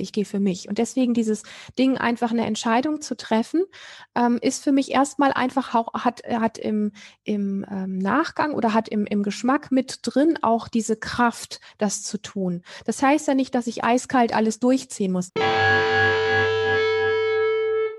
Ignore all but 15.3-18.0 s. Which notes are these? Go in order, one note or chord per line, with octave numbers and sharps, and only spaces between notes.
A4 G5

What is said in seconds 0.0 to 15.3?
Ich gehe für mich. Und deswegen dieses Ding, einfach eine Entscheidung zu treffen, ähm, ist für mich erstmal einfach auch, hat, hat im, im ähm, Nachgang oder hat im, im Geschmack mit drin auch diese Kraft, das zu tun. Das heißt ja nicht, dass ich eiskalt alles durchziehen muss.